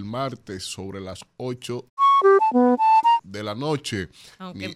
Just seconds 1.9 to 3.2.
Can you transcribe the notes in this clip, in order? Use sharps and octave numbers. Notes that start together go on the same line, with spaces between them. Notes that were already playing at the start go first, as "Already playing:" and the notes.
C#6
G4
A5
B3
A5
A#5